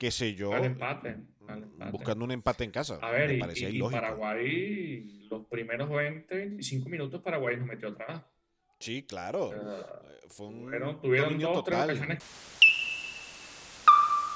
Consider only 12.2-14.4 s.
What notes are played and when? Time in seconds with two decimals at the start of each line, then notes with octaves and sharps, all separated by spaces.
12.62 E7
13.88 D6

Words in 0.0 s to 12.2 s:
qué sé yo. empate, Buscando un empate en casa. A ver, y, Paraguay, los primeros 20, 25 minutos, Paraguay nos metió atrás. Sí, claro. Eh, tuvieron, dos o tres ocasiones